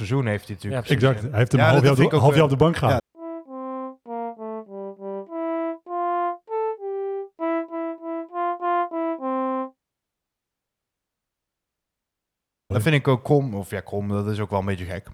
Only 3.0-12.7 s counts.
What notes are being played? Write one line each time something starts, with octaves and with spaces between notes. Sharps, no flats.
E4
C4
A#3
A3
G3
G3
E4
F4
A4
G4
E4
E4
E4
F4
F4
E4
C4